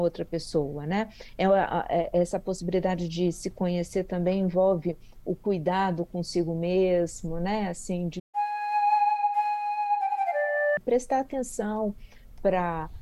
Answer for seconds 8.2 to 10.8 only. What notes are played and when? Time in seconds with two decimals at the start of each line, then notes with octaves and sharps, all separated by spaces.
8.35 G#5
9.35 G#5
10.01 G5
10.10 G#5
10.17 G5
10.26 F5
10.34 D5